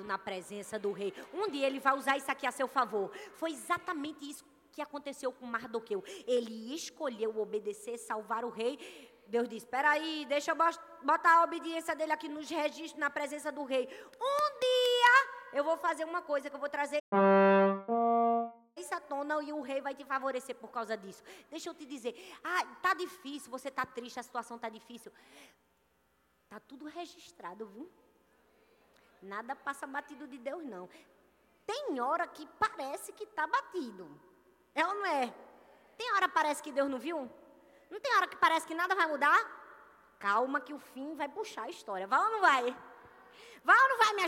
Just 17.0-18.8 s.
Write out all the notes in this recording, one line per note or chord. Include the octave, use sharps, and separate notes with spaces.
G3
A#3